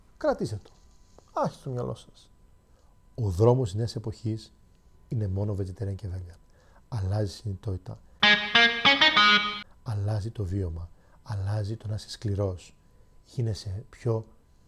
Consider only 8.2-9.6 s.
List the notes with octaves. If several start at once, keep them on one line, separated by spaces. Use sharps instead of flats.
G#3
A#3
C#4
D#4
G#3